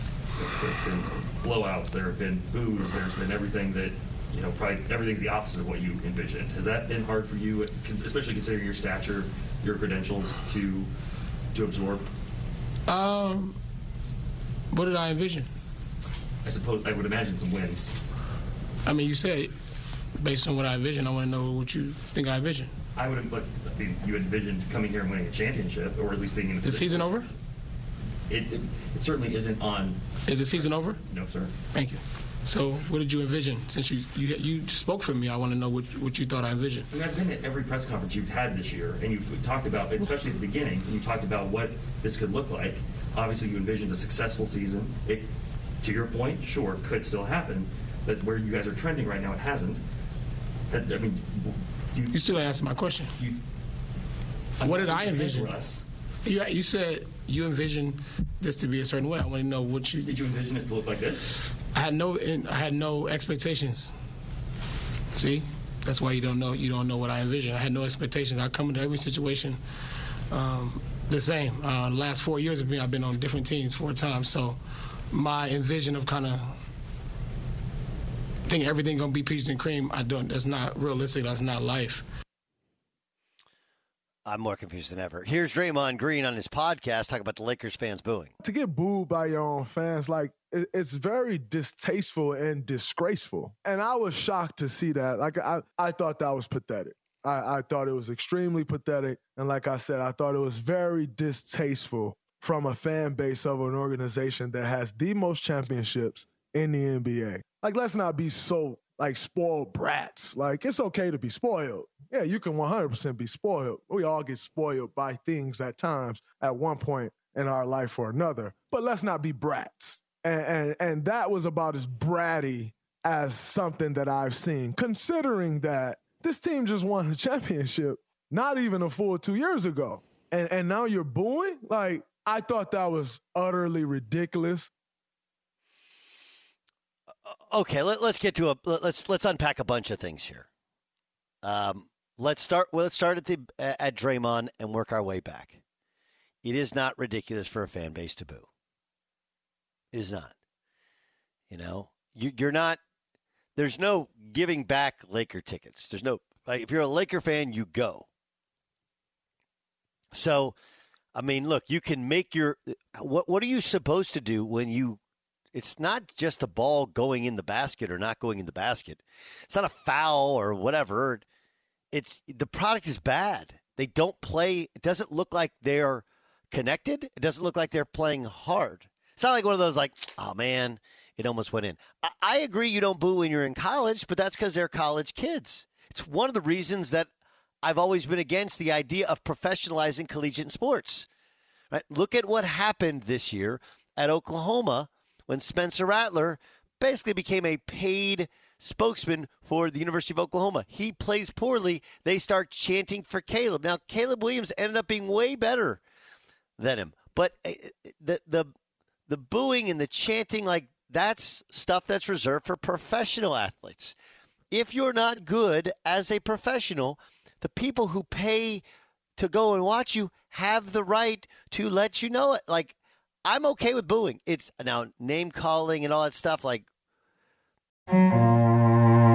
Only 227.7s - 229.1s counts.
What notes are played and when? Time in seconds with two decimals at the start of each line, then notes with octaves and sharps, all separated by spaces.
227.90 F#3
228.19 A#2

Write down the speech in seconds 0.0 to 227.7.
there have been blowouts, there have been boos, there's been everything that you know, probably everything's the opposite of what you envisioned. Has that been hard for you, especially considering your stature, your credentials, to to absorb? Um, what did I envision? I suppose I would imagine some wins. I mean, you said based on what I envisioned. I want to know what you think I envisioned. I would, but I mean, you envisioned coming here and winning a championship, or at least being in the. Is the season over? It, it, it certainly isn't on. Is the season over? No, sir. Thank you. So, what did you envision? Since you you, you spoke for me, I want to know what, what you thought I envisioned. I mean, I've been at every press conference you've had this year, and you've talked about, especially at the beginning, and you talked about what this could look like. Obviously, you envisioned a successful season. It, to your point, sure, could still happen, but where you guys are trending right now, it hasn't. That, I mean, you, you still answer my question. You, what did I envision? You, you said you envision this to be a certain way. I want to know what you did. You envision it to look like this? I had no, I had no expectations. See, that's why you don't know. You don't know what I envision. I had no expectations. I come into every situation um, the same. Uh, last four years of me, I've been on different teams four times. So my envision of kind of think everything gonna be peaches and cream, I don't. That's not realistic. That's not life. I'm more confused than ever. Here's Draymond Green on his podcast talking about the Lakers fans booing. To get booed by your own fans, like it's very distasteful and disgraceful. And I was shocked to see that. Like I, I thought that was pathetic. I, I thought it was extremely pathetic. And like I said, I thought it was very distasteful from a fan base of an organization that has the most championships in the NBA. Like, let's not be so like spoiled brats. Like, it's okay to be spoiled yeah, you can 100% be spoiled. We all get spoiled by things at times at one point in our life or another. But let's not be brats. And, and, and that was about as bratty as something that I've seen, considering that this team just won a championship not even a full two years ago. And, and now you're booing? Like, I thought that was utterly ridiculous. Okay, let, us get to a let's let's unpack a bunch of things here. Um, Let's start. Well, let's start at the at Draymond and work our way back. It is not ridiculous for a fan base to boo. It is not. You know, you, you're not. There's no giving back Laker tickets. There's no like if you're a Laker fan, you go. So, I mean, look, you can make your what. What are you supposed to do when you? It's not just a ball going in the basket or not going in the basket. It's not a foul or whatever it's the product is bad. They don't play. It doesn't look like they're connected. It doesn't look like they're playing hard. It's not like one of those like, oh man, it almost went in. I, I agree you don't boo when you're in college, but that's because they're college kids. It's one of the reasons that I've always been against the idea of professionalizing collegiate sports. Right? Look at what happened this year at Oklahoma when Spencer Rattler basically became a paid spokesman for the University of Oklahoma. He plays poorly. They start chanting for Caleb. Now, Caleb Williams ended up being way better than him. But uh, the the the booing and the chanting like that's stuff that's reserved for professional athletes. If you're not good as a professional, the people who pay to go and watch you have the right to let you know it. Like I'm okay with booing. It's now name calling and all that stuff like